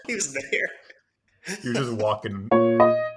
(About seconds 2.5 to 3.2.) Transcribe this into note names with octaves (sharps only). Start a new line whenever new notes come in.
A#2 C#5
D#5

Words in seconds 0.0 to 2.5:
he was there. You're just walking